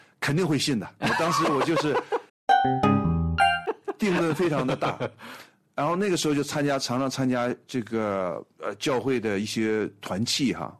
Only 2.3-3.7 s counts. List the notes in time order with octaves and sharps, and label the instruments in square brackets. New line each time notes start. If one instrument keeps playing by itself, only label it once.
[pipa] F#5 G5
[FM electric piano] C3
[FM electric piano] G#2 C#3 [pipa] G3 G#4
[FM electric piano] E2
F5 G5 F6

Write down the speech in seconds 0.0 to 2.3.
肯定会信的。我当时我就是